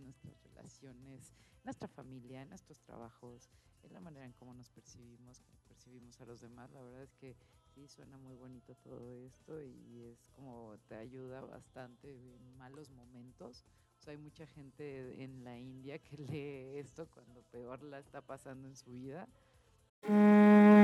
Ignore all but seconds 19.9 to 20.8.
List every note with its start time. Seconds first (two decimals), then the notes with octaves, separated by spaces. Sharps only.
20.08 G#3